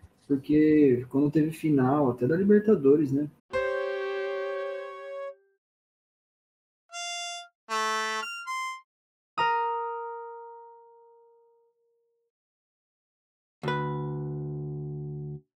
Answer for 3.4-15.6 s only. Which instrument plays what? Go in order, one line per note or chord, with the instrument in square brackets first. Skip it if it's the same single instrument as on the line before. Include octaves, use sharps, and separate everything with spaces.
[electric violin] G4 [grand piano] C5 [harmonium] C#5
[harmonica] F5
A3
F6
C6
[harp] A#4 A#5 D#6
[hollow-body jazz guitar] D2 B4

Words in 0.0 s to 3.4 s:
Porque quando teve final, até da Libertadores, né?